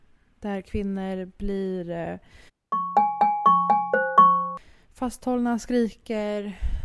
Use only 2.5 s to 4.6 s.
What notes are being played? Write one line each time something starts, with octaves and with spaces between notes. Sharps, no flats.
C#6
G#5
G#5
C#6
G#5
C5
C#6